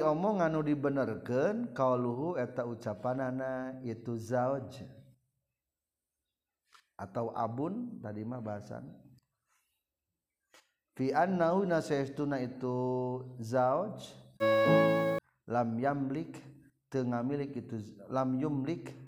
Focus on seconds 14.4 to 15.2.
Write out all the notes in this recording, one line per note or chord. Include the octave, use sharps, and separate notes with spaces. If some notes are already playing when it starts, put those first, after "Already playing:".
Already playing: A2 C#5
E3 A3 C#4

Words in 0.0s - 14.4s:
omong anu dibenerkeun qauluhu eta ucapanana itu zauj. Atau abun tadi mah bahasan. Fi annahu nasaytuna itu zauj